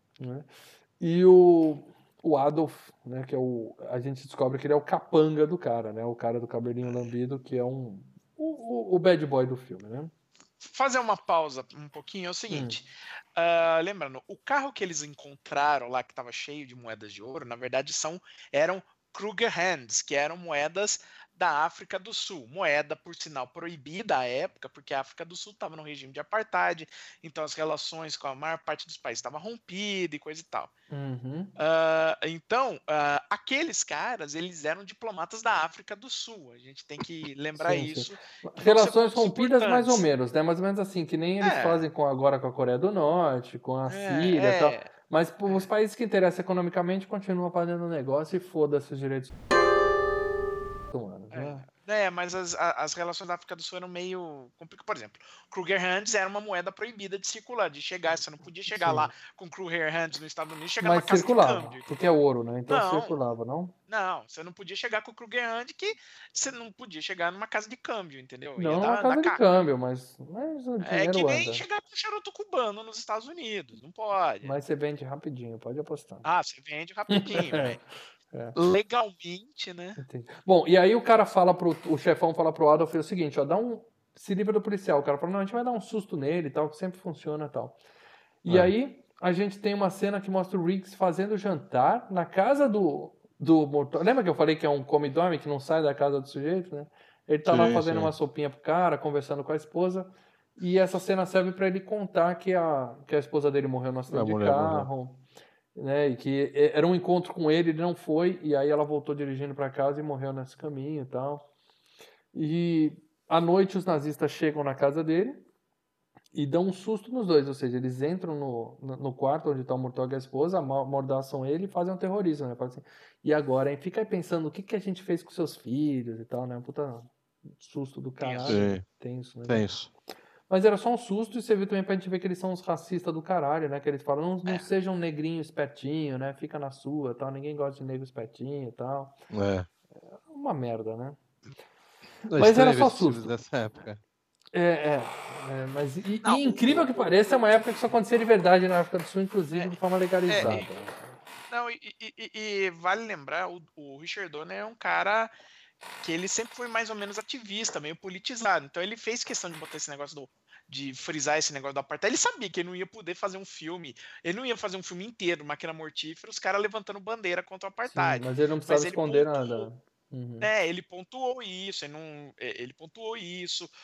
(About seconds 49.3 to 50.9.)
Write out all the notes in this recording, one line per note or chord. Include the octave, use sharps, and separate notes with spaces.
F4 G4 G#4 C5 D5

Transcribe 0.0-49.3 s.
né? E o, o Adolf, né? Que é o. A gente descobre que ele é o capanga do cara, né? O cara do cabelinho lambido, que é um. O, o- bad boy do filme, né? Fazer uma pausa um pouquinho é o seguinte. Hum. ah, lembrando, o carro que eles encontraram lá, que estava cheio de moedas de ouro, na verdade são eram Kruger Hands, que eram moedas da África do Sul. Moeda, por sinal, proibida à época, porque a África do Sul estava no regime de apartheid, então as relações com a maior parte dos países estavam rompidas e coisa e tal. Uhum. Ah, então, ah, aqueles caras, eles eram diplomatas da África do Sul. A gente tem que lembrar Sim, sim. isso. Relações pontos rompidas, mais ou menos, né? Mais ou menos assim, que nem eles É. fazem com, agora com a Coreia do Norte, com a É, Síria e tal. é, Mas os países que interessam economicamente continuam fazendo o negócio e foda-se os direitos